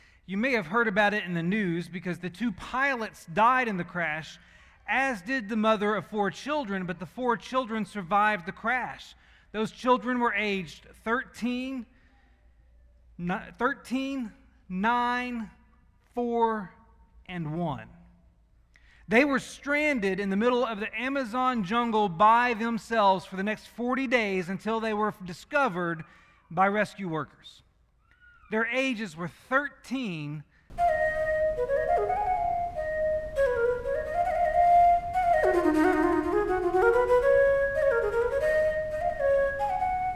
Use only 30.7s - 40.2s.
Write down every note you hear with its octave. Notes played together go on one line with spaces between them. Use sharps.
F5
D#5
B4
C#5
D#5
F5
G#4
F#5
G#5
F#5
F5
D#5
C#5
B4
A#4
B4
C#5
D#5
D#5
F5
F#5
D#5
F5
D#5
F5
F#5
F5
D#5
F#4
F4
D#4
D#4
F#4
D#4
F4
D#4
F4
G#4
F#4
F4
F#4
A#4
B4
B4
C#5
D#5
C#5
A#4
G#4
A#4
B4
C#5
D#5
D#5
F5
D#5
C#5
G#5
F#5
F#5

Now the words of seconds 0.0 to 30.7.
You may have heard about it in the news because the two pilots died in the crash, as did the mother of four children, but the four children survived the crash. Those children were aged 13, 13 9, 4, and 1. They were stranded in the middle of the Amazon jungle by themselves for the next 40 days until they were discovered by rescue workers. Their ages were 13,